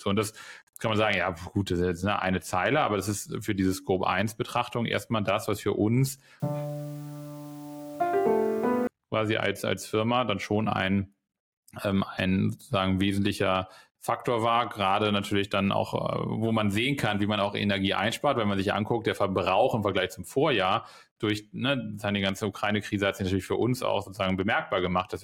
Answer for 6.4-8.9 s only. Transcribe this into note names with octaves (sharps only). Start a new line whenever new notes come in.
D3 D4
F4
G4
A3 A4
B3 B4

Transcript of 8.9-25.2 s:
quasi als, als Firma dann schon ein, ähm, ein sozusagen wesentlicher Faktor war, gerade natürlich dann auch, äh, wo man sehen kann, wie man auch Energie einspart, wenn man sich anguckt, der Verbrauch im Vergleich zum Vorjahr durch ne, die ganze Ukraine-Krise hat sich natürlich für uns auch sozusagen bemerkbar gemacht, dass